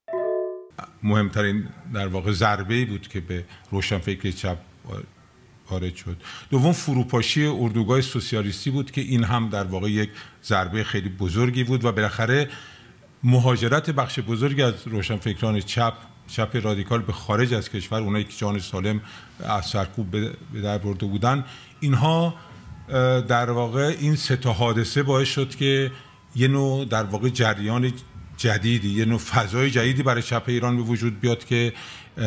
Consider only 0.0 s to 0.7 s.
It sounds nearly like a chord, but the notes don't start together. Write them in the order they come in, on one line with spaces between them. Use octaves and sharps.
E5 F#4 D#5 A4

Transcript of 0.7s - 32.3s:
مهمترین در واقع ضربه بود که به روشنفکری چپ وارد شد. دوم فروپاشی اردوگاه سوسیالیستی بود که این هم در واقع یک ضربه خیلی بزرگی بود و بالاخره مهاجرت بخش بزرگی از روشنفکران چپ چپ رادیکال به خارج از کشور اونایی که جان سالم از سرکوب به در برده بودن اینها در واقع این سه تا حادثه باعث شد که یه نوع در واقع جریان جدیدی یه نوع فضای جدیدی برای چپ ایران به وجود بیاد که